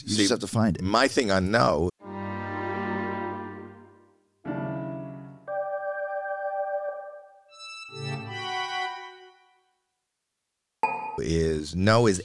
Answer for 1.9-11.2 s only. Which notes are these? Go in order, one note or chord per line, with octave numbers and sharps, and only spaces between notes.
G2 G3 A#3 D#4 F4 G4
D#2 C#3 F#3 C#4 D4 E4
D5 G5
E6
A2 C#3 G4 A4 E6
F#4 G5 B5
A5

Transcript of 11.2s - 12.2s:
is no is